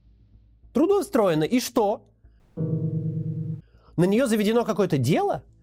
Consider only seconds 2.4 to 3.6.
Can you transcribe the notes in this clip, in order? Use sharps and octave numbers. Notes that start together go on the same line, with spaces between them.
A2 C3 D#3 E3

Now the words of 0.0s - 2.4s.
Трудоустроена, и что?